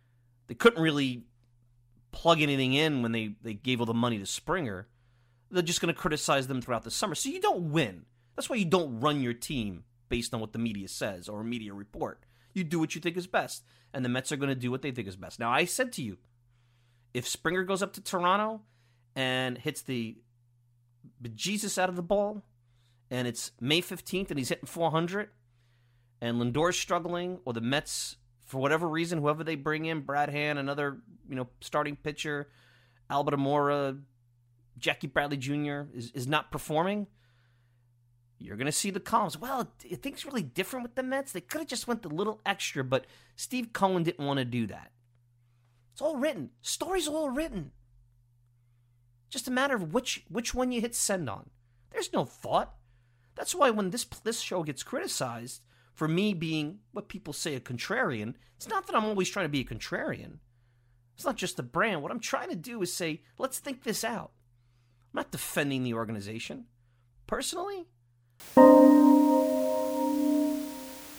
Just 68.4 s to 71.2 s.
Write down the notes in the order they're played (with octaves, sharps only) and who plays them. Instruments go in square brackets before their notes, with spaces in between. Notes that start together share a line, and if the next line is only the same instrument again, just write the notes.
[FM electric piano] C4 D4 C5 D#5 A#5